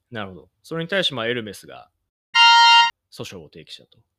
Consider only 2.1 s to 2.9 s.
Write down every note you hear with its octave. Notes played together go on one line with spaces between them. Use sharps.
A#5 C6 F6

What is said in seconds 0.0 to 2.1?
なるほど。それに対してまあエルメスが